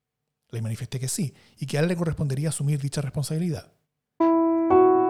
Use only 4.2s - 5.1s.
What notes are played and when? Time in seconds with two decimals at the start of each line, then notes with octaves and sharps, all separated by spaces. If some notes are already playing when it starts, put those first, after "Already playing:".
Already playing: E4
4.70 F#4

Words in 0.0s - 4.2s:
Le manifesté que sí, y que a él le correspondería asumir dicha responsabilidad.